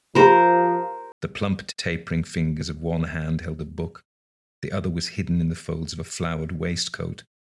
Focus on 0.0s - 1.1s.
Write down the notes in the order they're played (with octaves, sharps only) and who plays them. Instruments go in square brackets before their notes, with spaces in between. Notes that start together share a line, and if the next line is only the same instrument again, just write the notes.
[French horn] F3 [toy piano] F4 G4 [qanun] A#4 C5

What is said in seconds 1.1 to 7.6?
The plump, tapering fingers of one hand held a book, the other was hidden in the folds of a flowered waistcoat.